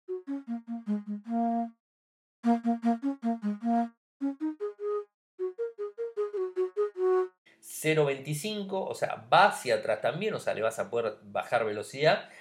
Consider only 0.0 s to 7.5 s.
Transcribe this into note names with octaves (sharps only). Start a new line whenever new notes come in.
F#4
C#4
A#3
A#3
G#3
G#3
A#3
A#3
A#3
A#3
C#4
A#3
G#3
A#3
C#4
D#4
G#4
G#4
F#4
A#4
G#4
A#4
G#4
G#4
F#4
F#4
G#4
F#4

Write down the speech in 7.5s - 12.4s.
0.25, o sea, va hacia atrás también, o sea, le vas a poder bajar velocidad.